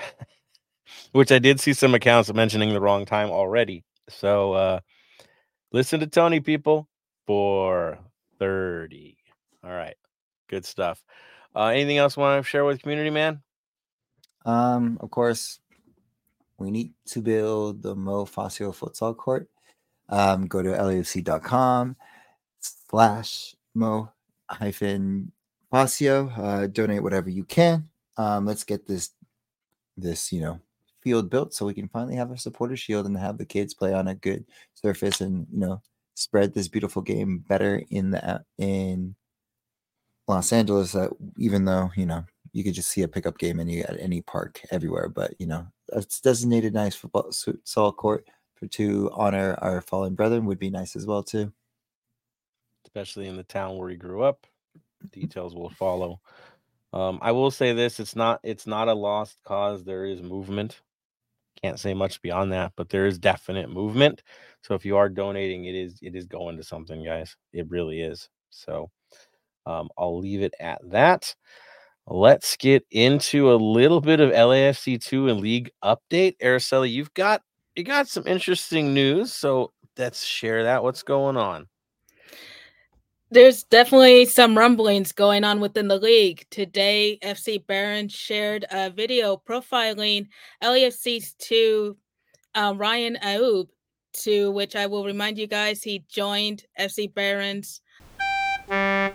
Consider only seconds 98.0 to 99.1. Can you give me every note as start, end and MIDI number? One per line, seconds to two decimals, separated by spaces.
98.19 98.55 79
98.70 99.06 55